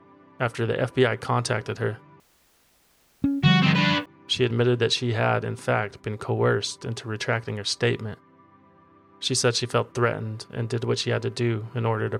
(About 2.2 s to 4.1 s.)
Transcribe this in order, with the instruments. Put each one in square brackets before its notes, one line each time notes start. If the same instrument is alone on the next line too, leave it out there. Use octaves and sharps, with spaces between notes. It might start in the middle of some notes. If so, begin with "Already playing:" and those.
[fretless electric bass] C#4
[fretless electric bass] D3 F3 G3 [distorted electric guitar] F#4
[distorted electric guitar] D#3 C4
D4 B4